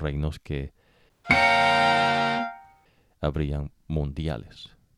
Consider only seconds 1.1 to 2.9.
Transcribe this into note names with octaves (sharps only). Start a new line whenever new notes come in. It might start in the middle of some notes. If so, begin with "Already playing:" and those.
A#3 C#5 F5 G5 A#5 C#7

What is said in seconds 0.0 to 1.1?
reinos que